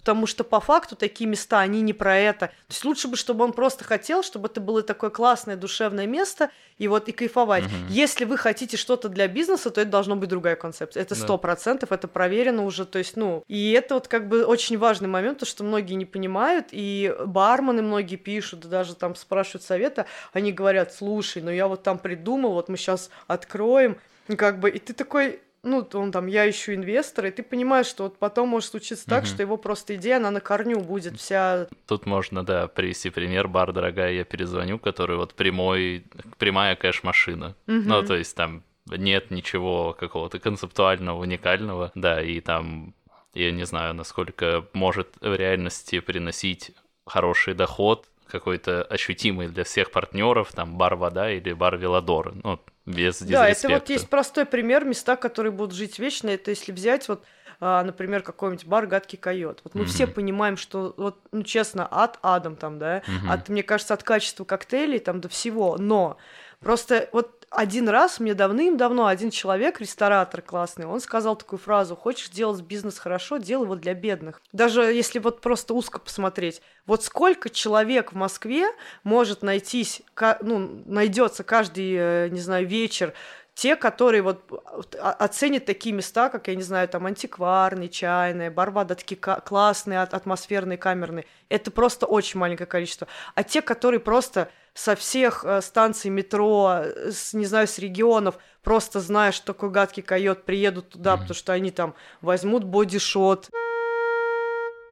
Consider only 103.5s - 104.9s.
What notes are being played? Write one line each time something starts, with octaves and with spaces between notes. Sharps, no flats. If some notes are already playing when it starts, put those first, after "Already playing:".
A#4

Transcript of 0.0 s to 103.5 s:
потому что по факту такие места, они не про это. То есть лучше бы, чтобы он просто хотел, чтобы это было такое классное душевное место, и вот и кайфовать. Угу. Если вы хотите что-то для бизнеса, то это должно быть другая концепция. Это сто процентов, это проверено уже, то есть, ну, и это вот как бы очень важный момент, то, что многие не понимают, и бармены многие пишут, даже там спрашивают совета, они говорят, слушай, ну я вот там придумал, вот мы сейчас откроем, как бы, и ты такой, ну, он там, я ищу инвестора, и ты понимаешь, что вот потом может случиться так, угу. что его просто идея, она на корню будет вся... Тут можно, да, привести пример, бар, дорогая, я перезвоню, который вот прямой, прямая кэш-машина. Угу. Ну, то есть там нет ничего какого-то концептуального, уникального, да, и там, я не знаю, насколько может в реальности приносить хороший доход, какой-то ощутимый для всех партнеров, там бар вода или бар Велодор, ну, без Да, это вот есть простой пример, места, которые будут жить вечно, это если взять вот а, например, какой-нибудь бар «Гадкий койот». Вот мы mm-hmm. все понимаем, что, вот, ну, честно, от адом там, да, mm-hmm. от, мне кажется, от качества коктейлей там до всего, но просто вот один раз мне давным-давно один человек, ресторатор классный, он сказал такую фразу, хочешь делать бизнес хорошо, делай его для бедных. Даже если вот просто узко посмотреть, вот сколько человек в Москве может найтись, ну, найдется каждый, э, не знаю, вечер те, которые вот оценят такие места, как, я не знаю, там, антикварные, чайные, барбада, такие классные, атмосферные, камерные, это просто очень маленькое количество. А те, которые просто со всех э, станций метро, с, не знаю, с регионов, просто зная, что такой гадкий койот, приедут туда, mm-hmm. потому что они там возьмут бодишот